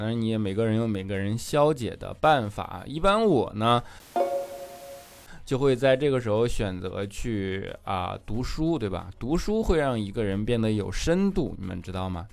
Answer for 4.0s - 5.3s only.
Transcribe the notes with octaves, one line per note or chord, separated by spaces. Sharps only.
F4 C#5